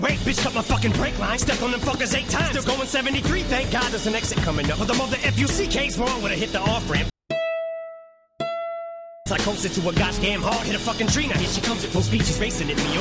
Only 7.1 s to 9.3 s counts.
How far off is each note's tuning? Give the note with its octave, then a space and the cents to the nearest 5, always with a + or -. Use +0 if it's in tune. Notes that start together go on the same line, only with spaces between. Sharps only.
E5 -5
E5 +35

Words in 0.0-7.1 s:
Wait, bitch, cut my fucking brake line. Stepped on them fuckers eight times. Still going 73. Thank God there's an exit coming up. But the mother F-U-C-K's wrong when I hit the off ramp.